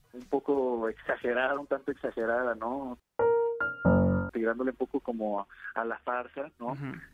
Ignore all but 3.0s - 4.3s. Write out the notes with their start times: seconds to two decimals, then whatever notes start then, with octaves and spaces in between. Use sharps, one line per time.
3.19 A#4
3.60 F6
3.85 F#1